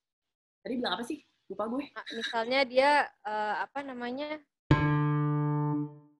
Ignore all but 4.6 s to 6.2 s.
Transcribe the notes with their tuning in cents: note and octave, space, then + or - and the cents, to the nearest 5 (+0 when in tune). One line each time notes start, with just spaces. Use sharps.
D3 +15